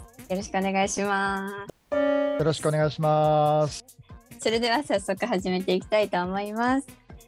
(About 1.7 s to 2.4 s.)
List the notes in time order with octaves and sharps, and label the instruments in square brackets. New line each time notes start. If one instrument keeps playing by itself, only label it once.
[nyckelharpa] C#4 [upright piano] D5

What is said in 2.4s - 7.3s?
よろしくお願いします。それでは早速始めていきたいと思います。